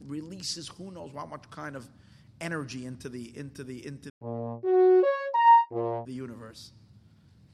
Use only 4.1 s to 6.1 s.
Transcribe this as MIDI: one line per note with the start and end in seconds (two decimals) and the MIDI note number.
4.23 4.54 46
4.64 5.02 66
5.03 5.27 73
5.35 5.60 82
5.72 5.99 46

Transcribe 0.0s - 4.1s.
releases who knows how much kind of energy into the into the into